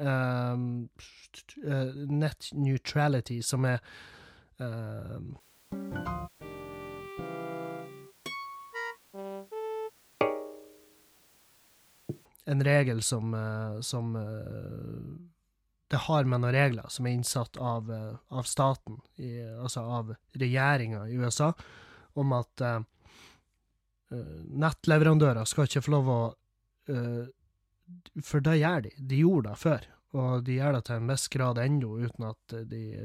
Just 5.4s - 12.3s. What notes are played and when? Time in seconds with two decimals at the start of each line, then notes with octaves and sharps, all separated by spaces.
5.72 G3 C#4
5.91 G2 C3 F3 D4 F#6
6.05 A1 D2 F3 F5 C6 D#6
6.41 F1 D#3 D4 G4
7.19 C#3 E3 F3 G3 F5
8.26 C#6
8.74 A#4 A#5 B5
9.14 G3
9.52 A4
10.21 D#4 G4 G#4 A#4 C#5 D5